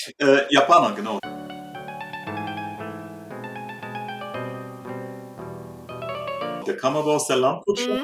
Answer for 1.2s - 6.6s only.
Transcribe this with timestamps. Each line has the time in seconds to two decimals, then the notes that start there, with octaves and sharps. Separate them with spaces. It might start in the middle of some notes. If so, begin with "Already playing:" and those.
1.23 D2 D3 F#3 F#5
1.50 F#5
1.75 D2 D3 F#3 G5
1.88 G#5
2.01 A5
2.13 A5
2.27 G#2 E3 A3 A5
2.37 G#5
2.47 G5
2.57 G#5
2.78 G#2 E3 A3
3.31 B2 G#3 C4
3.44 A5
3.56 G#5
3.69 A5
3.82 B2 G#3 C4 A5
3.95 G#5
4.08 G5
4.21 D5
4.34 B2 G3 C4 D#5
4.85 B2 G3 C4
5.38 E2 B2 G3
5.89 E2 B2 G3 D#5
6.02 E5
6.09 C#5
6.15 D5
6.28 C#5
6.41 D3 F3 A#3 D5